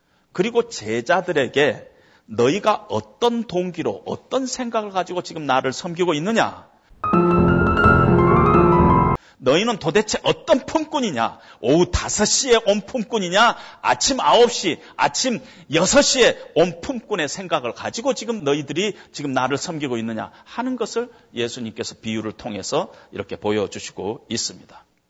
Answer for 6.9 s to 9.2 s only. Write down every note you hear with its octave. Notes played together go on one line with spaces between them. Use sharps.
D#6
F3 E6
E6
F1
F6
F1
E6
F6
F1 E6
F3
C6
D#2 C#6
D6
D#6
F3 E6
B5
F1
C6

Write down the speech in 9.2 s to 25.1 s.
너희는 도대체 어떤 품꾼이냐? 오후 5시에 온 품꾼이냐? 아침 9시, 아침 6시에 온 품꾼의 생각을 가지고 지금 너희들이 지금 나를 섬기고 있느냐? 하는 것을 예수님께서 비유를 통해서 이렇게 보여주시고 있습니다.